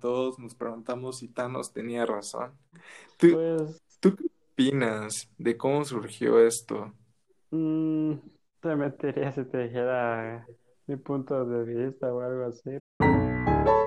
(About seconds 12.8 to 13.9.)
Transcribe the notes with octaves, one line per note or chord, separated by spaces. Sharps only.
G#1 F2 D3 A#5 B6
B1
D1 G#5
A4 C#5 A5 B5